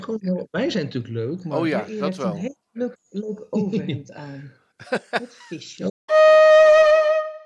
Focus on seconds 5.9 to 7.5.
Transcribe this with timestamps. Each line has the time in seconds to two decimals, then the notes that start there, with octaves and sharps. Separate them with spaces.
6.11 D#5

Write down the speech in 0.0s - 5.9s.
gewoon heel, wij zijn natuurlijk leuk. Maar oh ja, dat wel. Een heel leuk, leuk overhemd aan. Visje.